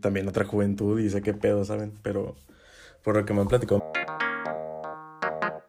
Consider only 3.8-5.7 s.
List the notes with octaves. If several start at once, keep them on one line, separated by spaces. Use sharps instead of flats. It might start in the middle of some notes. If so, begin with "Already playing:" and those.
Already playing: D#2
C#4 F4
D#3
A#3 C#4
D#2
D#3
D#2 F#3 A#3
F3 G#3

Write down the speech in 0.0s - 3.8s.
también otra juventud y sé qué pedo, ¿saben? Pero por lo que me han platicado